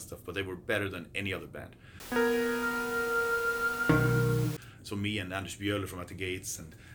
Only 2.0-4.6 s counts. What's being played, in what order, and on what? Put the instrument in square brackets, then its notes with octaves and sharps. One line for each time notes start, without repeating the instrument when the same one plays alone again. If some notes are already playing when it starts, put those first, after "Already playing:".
[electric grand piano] B3 A#4 [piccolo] G#6
[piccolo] F6
[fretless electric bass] B1 [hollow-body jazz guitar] D#3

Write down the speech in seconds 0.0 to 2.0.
of stuff. But they were better than any other band.